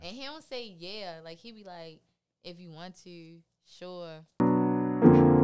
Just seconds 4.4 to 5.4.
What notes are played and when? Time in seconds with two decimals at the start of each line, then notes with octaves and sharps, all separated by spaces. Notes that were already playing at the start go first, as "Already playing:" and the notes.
Already playing: B2 F#3 B3 D4
5.02 F2 D3 F3 A#3